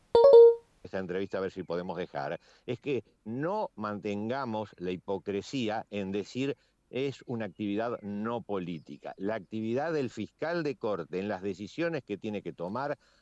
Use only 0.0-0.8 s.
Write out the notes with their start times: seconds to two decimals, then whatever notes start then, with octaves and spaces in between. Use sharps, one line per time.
0.15 A#4
0.24 C#5
0.33 A#4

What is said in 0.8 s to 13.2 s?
esta entrevista, a ver si podemos dejar, es que no mantengamos la hipocresía en decir es una actividad no política. La actividad del fiscal de corte en las decisiones que tiene que tomar